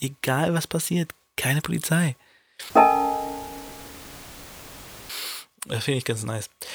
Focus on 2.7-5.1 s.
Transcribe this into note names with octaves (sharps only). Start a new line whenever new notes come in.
C#4 A4 A#4 D#5 G#5 A5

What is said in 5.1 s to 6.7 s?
Das finde ich ganz nice.